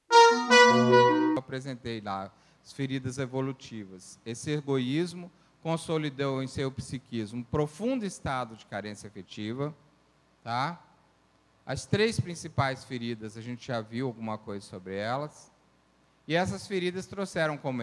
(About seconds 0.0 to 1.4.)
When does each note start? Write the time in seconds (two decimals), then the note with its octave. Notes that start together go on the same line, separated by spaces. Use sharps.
0.12 F4 A#4
0.30 B3
0.50 A#3 B4
0.70 B2
0.89 F#4 B4
1.09 D#4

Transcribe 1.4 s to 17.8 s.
apresentei lá, as feridas evolutivas. Esse egoísmo consolidou em seu psiquismo um profundo estado de carência afetiva, tá? As três principais feridas, a gente já viu alguma coisa sobre elas. E essas feridas trouxeram como